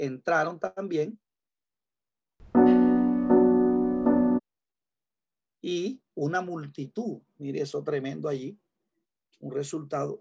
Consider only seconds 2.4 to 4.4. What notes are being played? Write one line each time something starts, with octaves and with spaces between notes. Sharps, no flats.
F#3 B3 D4 F#4
F#3 B3 D4 F#4
F#3 B3 D4 F#4